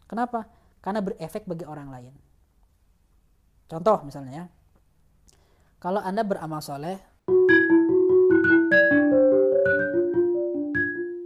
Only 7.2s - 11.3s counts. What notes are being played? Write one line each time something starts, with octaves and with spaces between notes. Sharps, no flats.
F#4
E4 G#6
E4
F#4
F#4
E4 F#6
F#6
E4
D5 G#6
D4
C5
G4
C#5
F#6
D4
G6
F4
F4
D5
D4
F4 G#6
F4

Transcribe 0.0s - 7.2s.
Kenapa? Karena berefek bagi orang lain. Contoh misalnya ya. Kalau Anda beramal soleh,